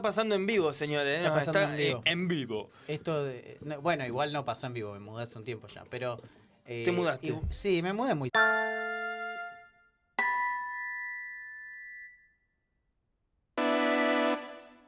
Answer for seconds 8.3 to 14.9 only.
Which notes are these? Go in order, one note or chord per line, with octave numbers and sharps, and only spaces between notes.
A3 F5 A5 F6 A6
B5 A6 B6
B3 D4 E4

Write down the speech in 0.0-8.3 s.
pasando en vivo, señores. ¿eh? Está pasando Está, en vivo. en vivo. Esto, de- no, bueno, igual no pasó en vivo, me mudé hace un tiempo ya, pero... eh, ¿Te mudaste? y- sí, me mudé muy